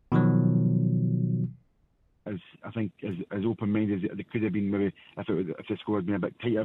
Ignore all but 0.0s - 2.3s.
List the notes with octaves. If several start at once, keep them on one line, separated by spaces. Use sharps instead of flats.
B2 D#3 F3 F#3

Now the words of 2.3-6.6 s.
as I think as, as open minded as they could have been maybe if it was, if the score had been a bit tighter.